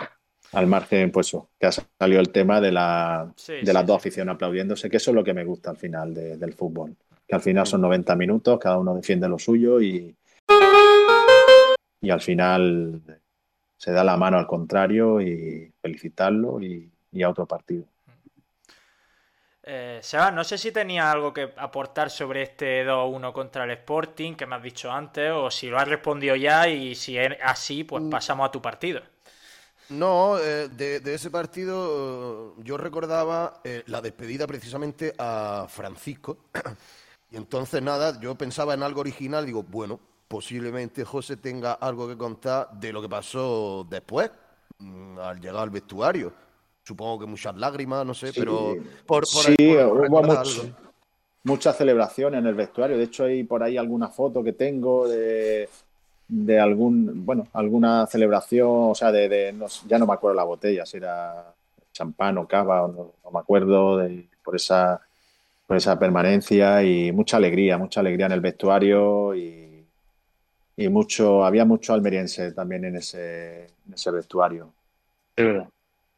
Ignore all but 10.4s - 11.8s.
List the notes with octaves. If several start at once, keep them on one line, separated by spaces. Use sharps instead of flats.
G#4
G4
G#4
A#4
C5
C5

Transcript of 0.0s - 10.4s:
Al margen, pues eso, que ha salido el tema de, la, sí, de las sí, dos aficiones aplaudiéndose, que eso es lo que me gusta al final de, del fútbol. Que al final son 90 minutos, cada uno defiende lo suyo y,